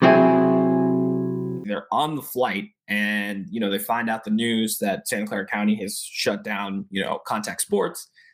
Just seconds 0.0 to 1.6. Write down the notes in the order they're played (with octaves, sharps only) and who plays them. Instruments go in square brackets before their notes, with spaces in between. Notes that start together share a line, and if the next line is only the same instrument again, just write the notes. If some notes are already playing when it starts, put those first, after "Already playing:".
[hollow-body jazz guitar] C3 F#3 C4 E4 G#4